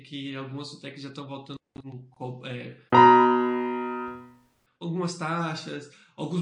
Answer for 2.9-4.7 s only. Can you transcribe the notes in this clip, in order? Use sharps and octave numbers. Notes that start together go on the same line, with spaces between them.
B2 A#5 B5